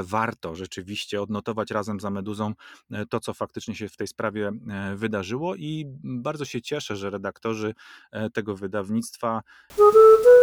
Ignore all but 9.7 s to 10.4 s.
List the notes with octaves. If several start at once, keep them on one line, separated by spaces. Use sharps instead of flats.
G#4
A4
B4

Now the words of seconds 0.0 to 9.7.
warto rzeczywiście odnotować razem za Meduzą e, to, co faktycznie się w tej sprawie e, wydarzyło, i bardzo się cieszę, że redaktorzy e, tego wydawnictwa